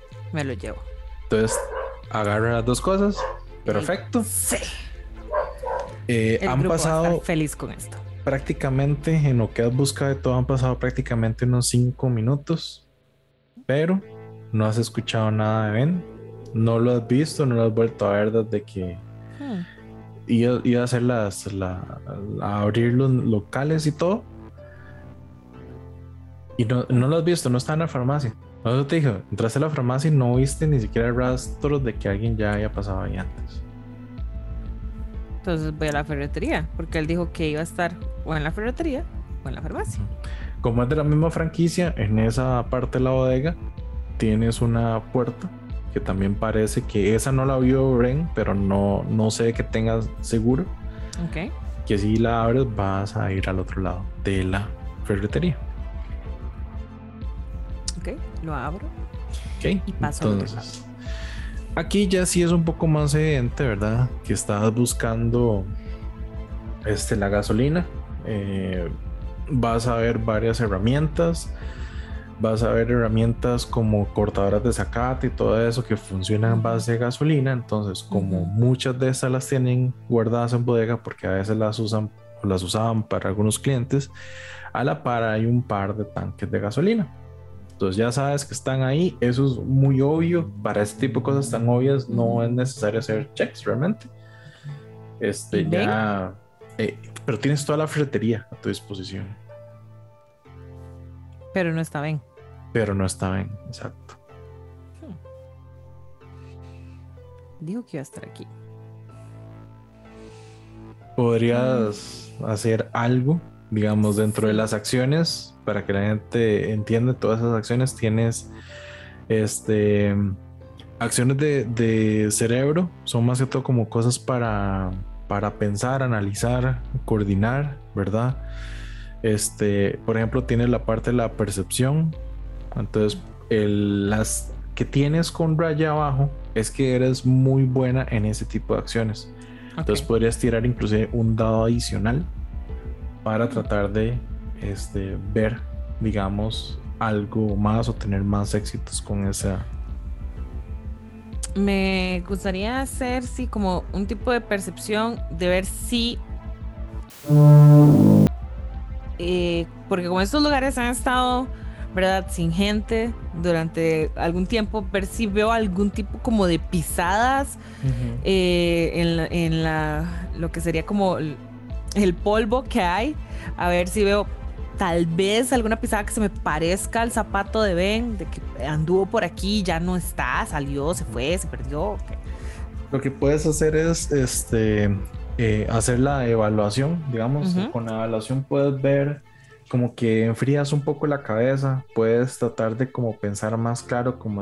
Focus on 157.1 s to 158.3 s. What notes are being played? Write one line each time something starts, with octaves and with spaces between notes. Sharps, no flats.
D3
G#1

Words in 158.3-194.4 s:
eh, porque como estos lugares han estado, ¿verdad? Sin gente durante algún tiempo, ver si veo algún tipo como de pisadas eh, en, la, en la, lo que sería como el polvo que hay, a ver si veo tal vez alguna pisada que se me parezca al zapato de Ben, de que anduvo por aquí, ya no está, salió, se fue, se perdió. Lo que puedes hacer es este, eh, hacer la evaluación, digamos. Con la evaluación puedes ver como que enfrías un poco la cabeza, puedes tratar de como pensar más claro, como